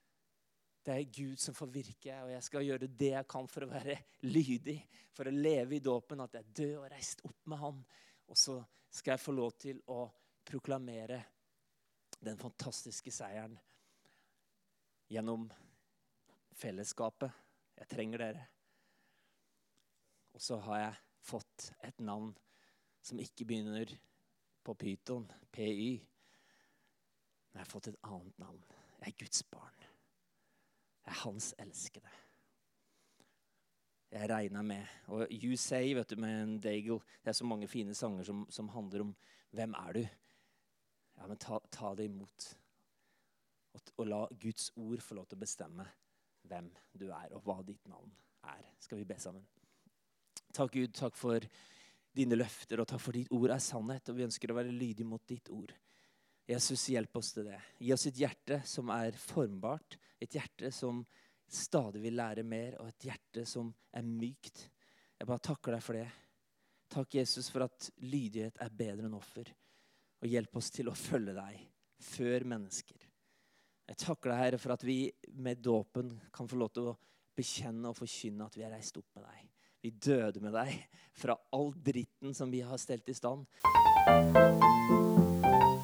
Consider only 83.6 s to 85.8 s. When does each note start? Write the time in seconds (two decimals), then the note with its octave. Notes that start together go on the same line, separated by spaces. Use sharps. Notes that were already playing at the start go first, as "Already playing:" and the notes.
83.65 C6
83.75 A#5
83.85 A5
83.96 G5
84.07 E2 D5 F5
84.35 E3 A3 C5 E5
84.62 A#2 A5 C6
84.89 F3 A3
85.17 F2
85.43 C3 G3 G5
85.53 A5
85.61 A#5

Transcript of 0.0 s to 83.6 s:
Det er Gud som får virke, og jeg skal gjøre det jeg kan for å være lydig. For å leve i dåpen, at jeg død og reist opp med Han. Og så skal jeg få lov til å proklamere den fantastiske seieren gjennom fellesskapet. Jeg trenger dere. Og så har jeg fått et navn som ikke begynner på pyton, PY. Men jeg har fått et annet navn. Jeg er Guds barn. Jeg er hans elskede. Jeg regna med Og You Say vet du, med en Daigle Det er så mange fine sanger som, som handler om hvem er du Ja, men ta, ta det imot. Og, og la Guds ord få lov til å bestemme hvem du er, og hva ditt navn er. Skal vi be sammen? Takk, Gud, takk for dine løfter, og takk for ditt ord er sannhet. Og vi ønsker å være lydige mot ditt ord. Jesus, hjelp oss til det. Gi oss et hjerte som er formbart, et hjerte som stadig vil lære mer, og et hjerte som er mykt. Jeg bare takker deg for det. Takk, Jesus, for at lydighet er bedre enn offer. Og hjelp oss til å følge deg før mennesker. Jeg takker deg, Herre, for at vi med dåpen kan få lov til å bekjenne og forkynne at vi er reist opp med deg. Vi døde med deg fra all dritten som vi har stelt i stand.